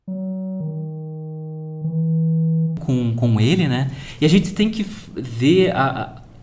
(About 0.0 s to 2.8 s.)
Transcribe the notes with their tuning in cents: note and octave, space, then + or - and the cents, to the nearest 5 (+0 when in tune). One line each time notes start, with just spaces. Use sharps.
F#3 +30
D#3 +10
E3 -30